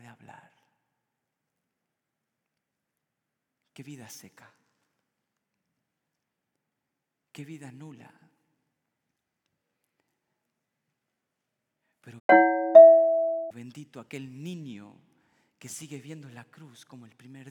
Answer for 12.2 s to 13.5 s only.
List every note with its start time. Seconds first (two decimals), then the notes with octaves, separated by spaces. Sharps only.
12.29 E4 C#5 F#5
12.75 E5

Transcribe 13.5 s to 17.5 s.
bendito aquel niño que sigue viendo la cruz como el primer